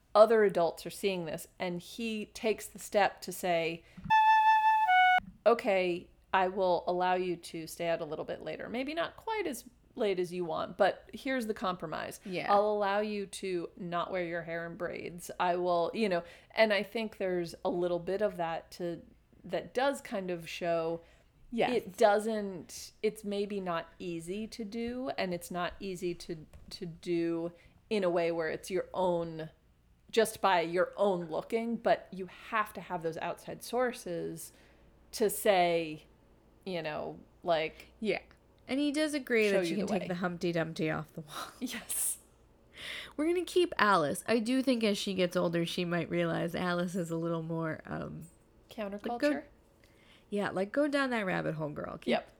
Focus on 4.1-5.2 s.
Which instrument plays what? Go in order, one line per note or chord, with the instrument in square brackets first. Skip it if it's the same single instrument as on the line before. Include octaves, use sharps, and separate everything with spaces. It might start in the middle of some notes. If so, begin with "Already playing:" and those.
Already playing: [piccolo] A5
F#5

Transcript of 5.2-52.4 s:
okay i will allow you to stay out a little bit later. Maybe not quite as late as you want but here's the compromise. Yeah. i'll allow you to not wear your hair in braids. I will you know and i think there's a little bit of that to that does kind of show Yes. it doesn't it's maybe not easy to do and it's not easy to to do in a way where it's your own just by your own looking but you have to have those outside sources to say you know like yeah. And he does agree that you you can the take way. the Humpty Dumpty off the wall. yes We're gonna keep Alice. I do think as she gets older, she might realize Alice is a little more, um, counterculture yeah, like go down that rabbit hole, girl. Keep, Yep.